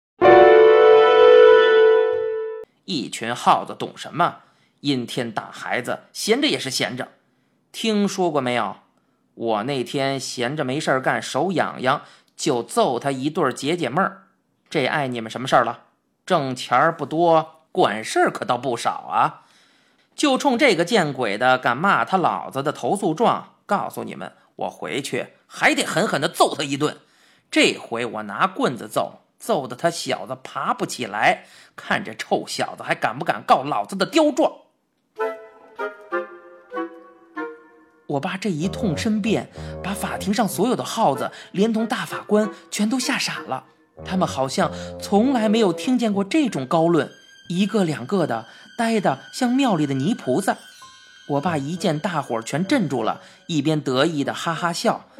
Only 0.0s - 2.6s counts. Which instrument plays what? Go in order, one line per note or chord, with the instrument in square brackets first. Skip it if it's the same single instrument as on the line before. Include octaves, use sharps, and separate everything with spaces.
[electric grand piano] F4 F#4 D5 [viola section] A4 B4